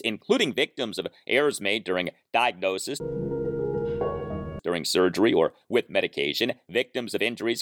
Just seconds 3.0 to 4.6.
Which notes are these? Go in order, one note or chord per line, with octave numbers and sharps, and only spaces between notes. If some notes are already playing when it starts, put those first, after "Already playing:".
Already playing: C#2 C#3 E3 A#4 B4
C#2 C#3 E3
A#4
A#4
G#4
E1 D#2 D#3 A#4
C#5
E1 D#2 D#3 D#5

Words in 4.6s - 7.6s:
during surgery, or with medication, victims of injuries